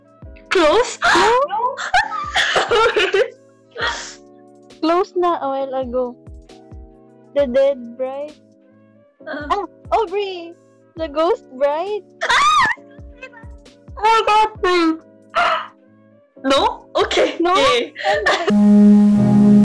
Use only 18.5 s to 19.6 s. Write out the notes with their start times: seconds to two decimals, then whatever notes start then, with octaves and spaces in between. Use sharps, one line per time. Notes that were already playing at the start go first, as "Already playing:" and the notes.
Already playing: G#3
19.16 F2 C3 G#3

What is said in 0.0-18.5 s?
Close? Close na a while ago. The dead bride. Uh, Ah, Aubrey! The ghost bride? Got this! No? Okay. No? Yay.